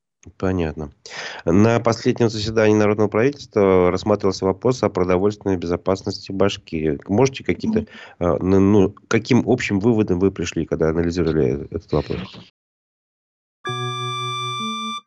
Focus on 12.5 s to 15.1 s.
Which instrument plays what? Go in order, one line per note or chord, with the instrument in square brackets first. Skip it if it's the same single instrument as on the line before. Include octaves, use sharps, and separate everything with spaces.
[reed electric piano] B2 F#4 G#6 [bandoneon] D6
[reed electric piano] A3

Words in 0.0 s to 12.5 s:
Понятно. На последнем заседании Народного правительства рассматривался вопрос о продовольственной безопасности Башкирии. Можете какие-то, э, ну, ну, каким общим выводом вы пришли, когда анализировали этот вопрос?